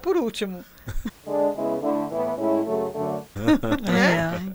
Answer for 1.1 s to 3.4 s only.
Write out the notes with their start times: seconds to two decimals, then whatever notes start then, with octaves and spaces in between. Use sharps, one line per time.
1.25 D3 G#3 D4
1.54 C#3 G#3 B3 E4
1.82 D3 A3 E4
2.10 A2 E3 B3 E4
2.38 A2 G#3 C#4 E4
2.66 F#2 C#3 F#3 A3
2.94 F#2 D3 A3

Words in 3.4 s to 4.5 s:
né?